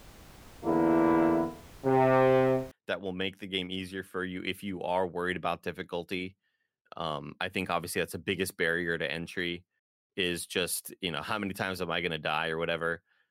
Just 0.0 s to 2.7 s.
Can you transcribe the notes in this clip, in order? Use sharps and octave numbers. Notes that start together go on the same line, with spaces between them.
E2 D3 A#3 E4
C3